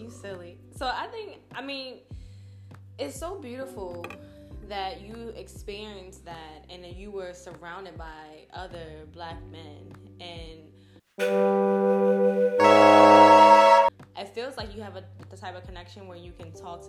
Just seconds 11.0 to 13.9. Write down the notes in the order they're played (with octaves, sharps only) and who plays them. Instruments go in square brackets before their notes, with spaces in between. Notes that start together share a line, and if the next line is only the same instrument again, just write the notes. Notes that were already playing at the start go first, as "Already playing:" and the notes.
[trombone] G3 [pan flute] B4
[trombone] G#2 [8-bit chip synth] C#5 E5 [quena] A#5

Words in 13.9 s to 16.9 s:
it feels like you have a the type of connection where you can talk to